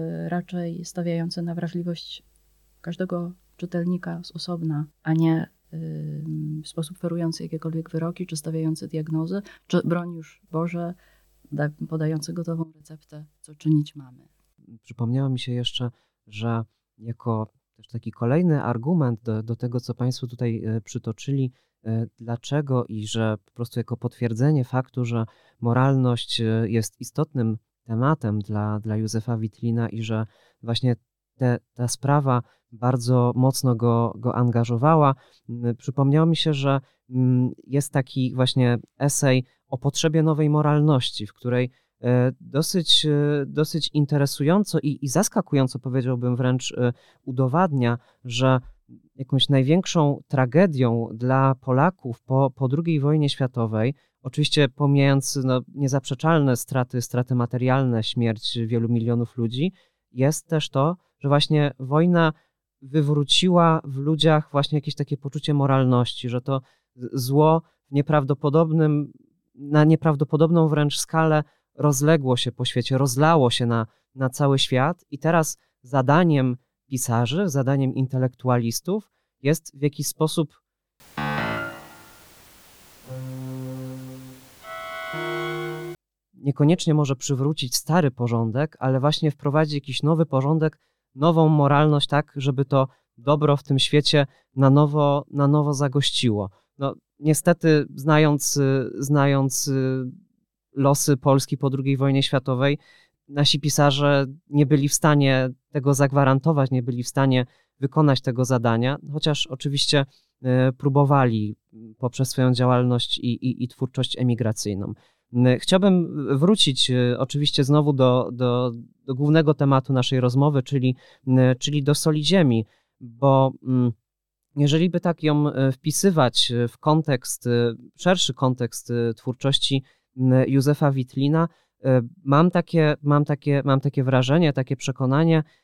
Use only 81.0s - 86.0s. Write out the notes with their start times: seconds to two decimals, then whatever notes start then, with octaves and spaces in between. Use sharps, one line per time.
81.17 D2
81.38 A1
81.57 F6
83.05 C3
84.66 E5 F#5 C6 C#6
85.13 D#3 F4